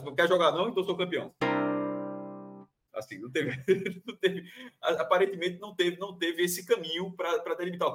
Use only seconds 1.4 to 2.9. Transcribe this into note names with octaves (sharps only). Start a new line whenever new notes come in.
C3 G3 D4 E4 A#4 C5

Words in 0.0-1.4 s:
Não quer jogar, não, então sou campeão.